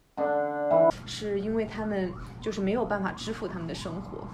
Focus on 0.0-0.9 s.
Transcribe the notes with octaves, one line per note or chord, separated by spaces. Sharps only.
D3 D4
E3 E4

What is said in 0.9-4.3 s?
是因为他们就是没有办法支付他们的生活。